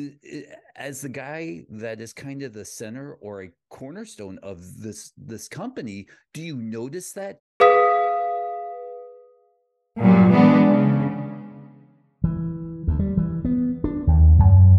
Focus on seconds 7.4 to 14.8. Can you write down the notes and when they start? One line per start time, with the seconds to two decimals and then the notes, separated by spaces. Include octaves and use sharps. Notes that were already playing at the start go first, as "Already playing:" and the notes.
7.60 G#4 B4 F5 D#6 B6
10.00 G2 A#2 F#3 G3
10.31 E3 G#3 B3 D4
10.69 C#3
12.24 E3
12.87 D2
12.99 G3
13.17 E3
13.45 B3
13.84 D4
14.07 D#2
14.39 F#2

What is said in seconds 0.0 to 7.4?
As the guy that is kind of the center or a cornerstone of this this company do you notice that?